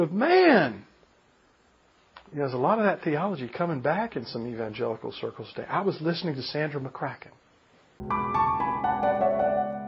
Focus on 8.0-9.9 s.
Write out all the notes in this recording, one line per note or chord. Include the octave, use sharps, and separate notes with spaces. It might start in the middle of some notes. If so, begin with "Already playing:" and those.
Already playing: C#2 B2 G#3
B5 D6
A5 C#6
G#5 B5
F#5 A5
D5 F#5
C#5 E5
D5 F#5